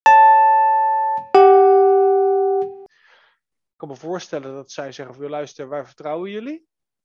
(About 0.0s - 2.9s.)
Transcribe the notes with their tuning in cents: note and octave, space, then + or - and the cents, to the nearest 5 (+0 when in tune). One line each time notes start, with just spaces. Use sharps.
C#5 +0 A5 +0
G4 +0 F#5 +10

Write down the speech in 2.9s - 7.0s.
Ik kan me voorstellen dat zij zeggen van, luister, wij vertrouwen jullie.